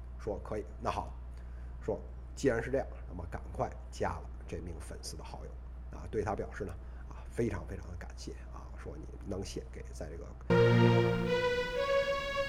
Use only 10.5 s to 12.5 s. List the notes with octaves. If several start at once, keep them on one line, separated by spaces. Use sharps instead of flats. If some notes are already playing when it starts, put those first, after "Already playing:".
Already playing: A#2 F3 A#4
B4
C#5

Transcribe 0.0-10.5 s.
说可以，那好，说既然是这样，那么赶快加了这名粉丝的好友啊，对他表示呢啊非常非常的感谢啊，说你能献给在这个